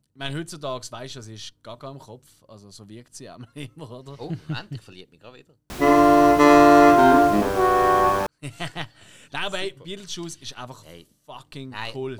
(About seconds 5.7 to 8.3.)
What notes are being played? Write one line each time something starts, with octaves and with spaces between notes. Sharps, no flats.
D3 F4
D3 F4
C3
D3
G#2
G2
F#4